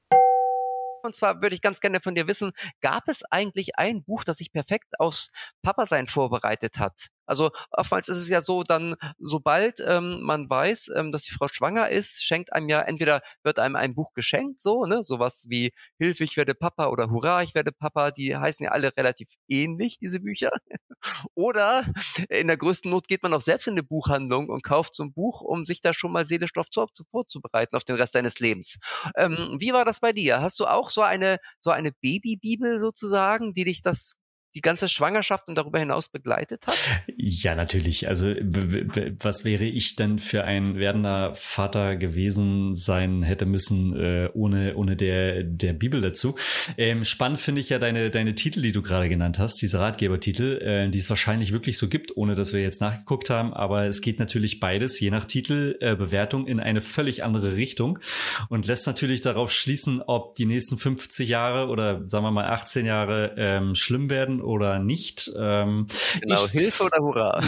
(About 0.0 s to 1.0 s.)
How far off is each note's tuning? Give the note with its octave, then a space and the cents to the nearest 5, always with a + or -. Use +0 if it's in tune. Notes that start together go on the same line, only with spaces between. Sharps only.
B4 +0 G5 -30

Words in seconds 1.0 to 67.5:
Und zwar würde ich ganz gerne von dir wissen, gab es eigentlich ein Buch, das sich perfekt aufs Papa-Sein vorbereitet hat? Also oftmals ist es ja so, dann sobald ähm, man weiß, ähm, dass die Frau schwanger ist, schenkt einem ja entweder wird einem ein Buch geschenkt, so ne, sowas wie Hilfe, ich werde Papa oder Hurra, ich werde Papa. Die heißen ja alle relativ ähnlich diese Bücher. oder in der größten Not geht man auch selbst in eine Buchhandlung und kauft so ein Buch, um sich da schon mal seelisch drauf vorzubereiten auf den Rest seines Lebens. Ähm, wie war das bei dir? Hast du auch so eine so eine Babybibel sozusagen, die dich das die ganze Schwangerschaft und darüber hinaus begleitet hat? Ja, natürlich. Also was wäre ich denn für ein werdender Vater gewesen sein hätte müssen äh, ohne ohne der der Bibel dazu? Ähm, spannend finde ich ja deine deine Titel, die du gerade genannt hast, diese Ratgebertitel, äh, die es wahrscheinlich wirklich so gibt, ohne dass wir jetzt nachgeguckt haben. Aber es geht natürlich beides je nach Titelbewertung äh, in eine völlig andere Richtung und lässt natürlich darauf schließen, ob die nächsten 50 Jahre oder sagen wir mal 18 Jahre ähm, schlimm werden oder nicht. Ähm, genau, ich, Hilfe oder Hurra.